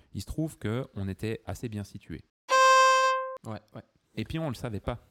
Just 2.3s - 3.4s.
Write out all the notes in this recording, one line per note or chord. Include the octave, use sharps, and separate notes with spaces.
C5